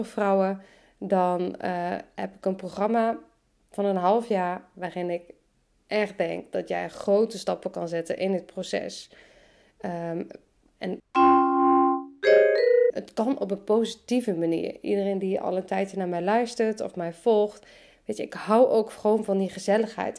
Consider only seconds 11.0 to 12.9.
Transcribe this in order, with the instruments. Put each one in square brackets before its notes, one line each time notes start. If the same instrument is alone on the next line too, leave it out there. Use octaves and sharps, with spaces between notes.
[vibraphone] C#4 F4 G5 C6
G4 G#4 C5 C#5 D#5
A#4 B4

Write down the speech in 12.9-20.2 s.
het kan op een positieve manier. Iedereen die al een tijdje naar mij luistert of mij volgt, Weet je, ik hou ook gewoon van die gezelligheid.